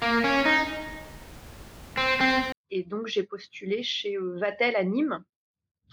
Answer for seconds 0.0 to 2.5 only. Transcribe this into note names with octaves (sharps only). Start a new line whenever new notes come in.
A#3
C#4
D#4
C4
C4